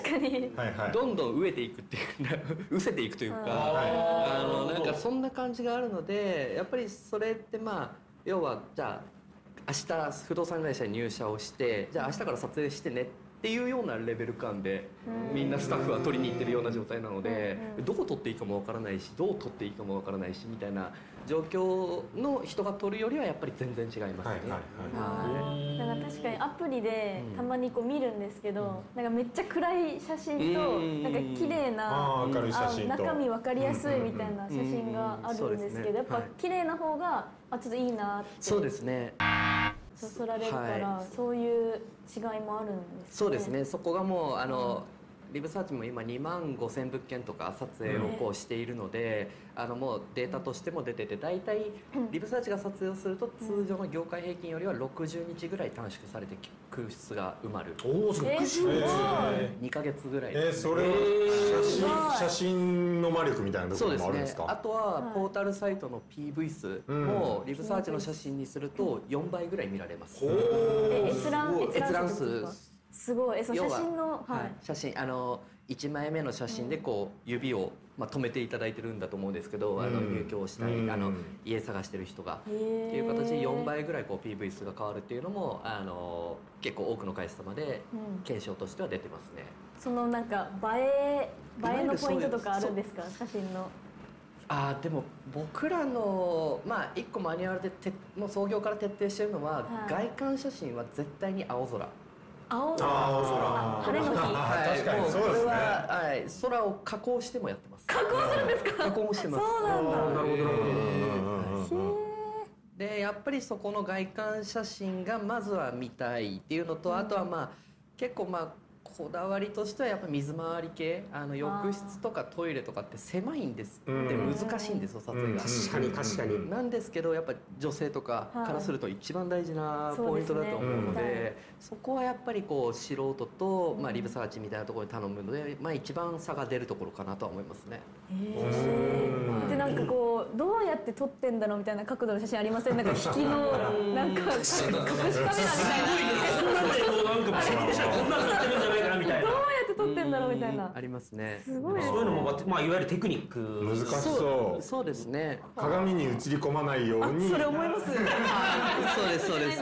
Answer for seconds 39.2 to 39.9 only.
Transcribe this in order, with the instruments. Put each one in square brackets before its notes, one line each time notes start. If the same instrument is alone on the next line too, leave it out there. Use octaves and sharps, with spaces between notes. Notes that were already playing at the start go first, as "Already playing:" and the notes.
Already playing: [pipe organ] G#2 F3 A#3 D#4